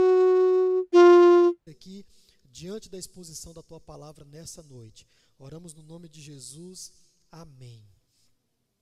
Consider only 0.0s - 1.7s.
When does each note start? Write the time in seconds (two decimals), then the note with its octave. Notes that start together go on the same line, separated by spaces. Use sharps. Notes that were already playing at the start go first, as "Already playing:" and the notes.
Already playing: F#4
0.93 F4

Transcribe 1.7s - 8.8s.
aqui diante da exposição da tua palavra nessa noite. Oramos no nome de Jesus. Amém.